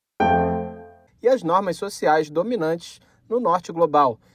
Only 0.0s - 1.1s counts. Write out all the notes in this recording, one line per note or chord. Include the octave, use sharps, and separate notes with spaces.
F2 F3 A3 G5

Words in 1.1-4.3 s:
e as normas sociais dominantes no norte global,